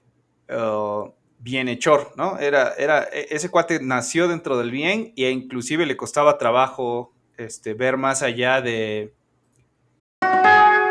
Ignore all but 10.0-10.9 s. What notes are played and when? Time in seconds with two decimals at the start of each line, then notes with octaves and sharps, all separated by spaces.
10.22 F#4
10.33 F#4
10.44 G#4